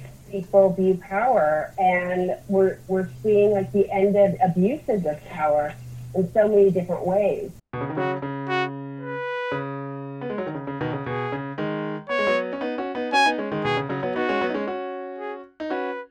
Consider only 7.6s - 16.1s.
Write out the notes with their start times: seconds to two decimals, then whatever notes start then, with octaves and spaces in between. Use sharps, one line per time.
7.73 B2
7.81 C#3
7.89 D#3
7.97 C#3 F#3 F#4
8.22 C#3
8.49 F#4
9.00 B4
9.52 C#3
10.21 B3
10.30 G#3
10.38 F#3
10.46 D#3
10.55 C#3
10.67 C#3
10.80 B2 D#3
10.93 C#3
11.06 B2 G#4
11.32 C#3
11.58 D#3 G#3
12.09 B3 C#5
12.19 G#3
12.27 F#3 B3
12.53 C#4
12.61 B3 D#4
12.78 C#4 F#4
12.95 B3 D#4
13.12 C#4 F#4 G#5
13.26 B3 D#4
13.38 G#3 C#4
13.52 D#3 G#3
13.64 B2 D#3 G#4
13.77 C#3
13.89 C#3 F#3
14.03 F#3 B3
14.16 B3 D#4 F#4
14.29 G#3 C#4
14.41 F#3 B3
14.50 D#4
14.54 G#3 C#4
14.67 C#4 F#4
15.19 G#4
15.60 D#4
15.70 C#4 F#4 B4